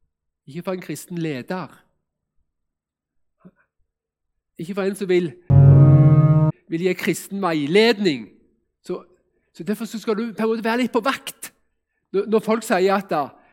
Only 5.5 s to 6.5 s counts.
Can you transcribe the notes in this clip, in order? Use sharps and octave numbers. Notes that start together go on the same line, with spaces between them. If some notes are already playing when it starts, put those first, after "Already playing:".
Already playing: G1 F#2 C#3
D#3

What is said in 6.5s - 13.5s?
vil gi kristen veiledning. Så, så Derfor så skal du på en måte være litt på vakt når, når folk sier at da,